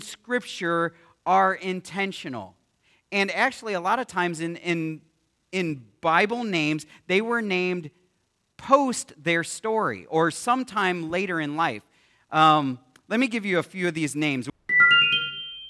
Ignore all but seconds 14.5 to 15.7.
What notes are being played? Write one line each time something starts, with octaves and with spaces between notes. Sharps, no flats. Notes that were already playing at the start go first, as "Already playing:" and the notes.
B6
F6
F7
D#7
G7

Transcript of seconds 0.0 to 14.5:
Scripture are intentional. And actually, a lot of times in, in, in Bible names, they were named post their story or sometime later in life. Um, let me give you a few of these names.